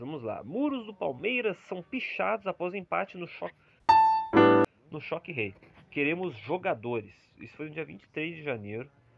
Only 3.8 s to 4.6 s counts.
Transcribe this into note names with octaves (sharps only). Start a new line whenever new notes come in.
A5
A2 G3 B3 D4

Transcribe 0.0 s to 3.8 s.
Vamos lá. Muros do Palmeiras são pichados após empate no choque,